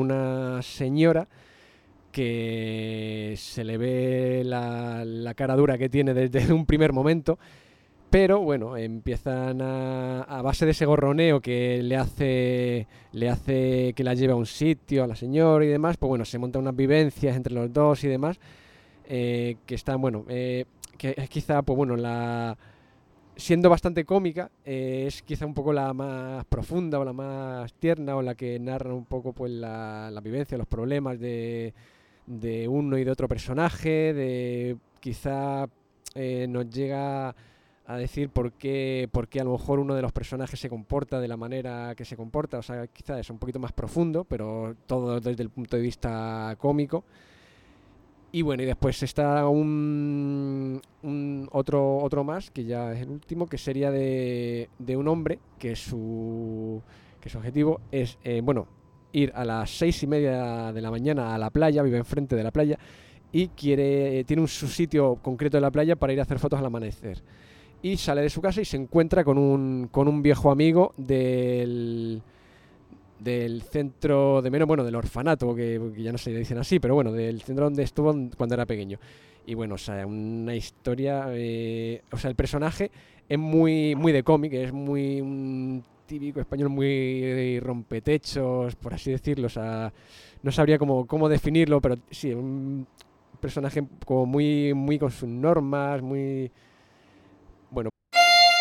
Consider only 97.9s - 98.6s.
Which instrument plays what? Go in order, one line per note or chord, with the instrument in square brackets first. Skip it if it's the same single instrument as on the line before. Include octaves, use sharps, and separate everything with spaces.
[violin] F5